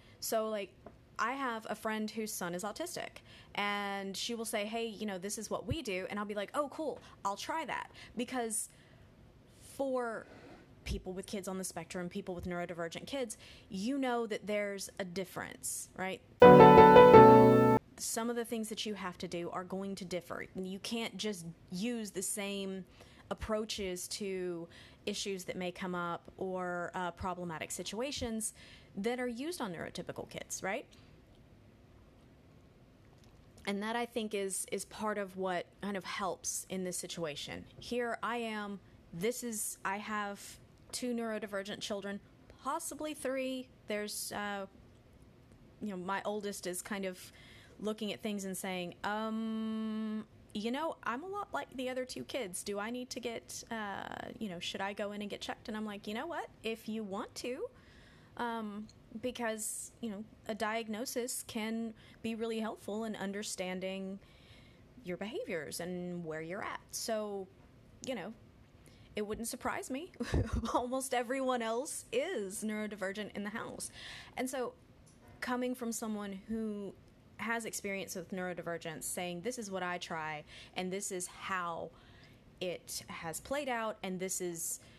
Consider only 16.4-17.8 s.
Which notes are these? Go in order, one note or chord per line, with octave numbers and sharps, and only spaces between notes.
D3 F#3 B3 B4
A4
A4
B4
B2 A3 C#4 A4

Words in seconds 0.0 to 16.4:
So, like, I have a friend whose son is autistic, and she will say, Hey, you know, this is what we do. And I'll be like, Oh, cool, I'll try that. Because for people with kids on the spectrum, people with neurodivergent kids, you know that there's a difference, right?